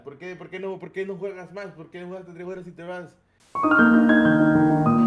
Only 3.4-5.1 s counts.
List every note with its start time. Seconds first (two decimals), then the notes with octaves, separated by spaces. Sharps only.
3.55 C#6
3.63 D#4 D#6
3.71 F6
3.79 A#3 G6
3.94 D#4 G6
4.09 D#4 G#6
4.25 D#3 G6
4.40 D#4
4.55 D#3
4.70 D#4
4.86 A#2 D#6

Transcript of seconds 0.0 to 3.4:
¿Por qué, por, qué no, ¿Por qué no juegas más? ¿Por qué juegas tres horas y te vas?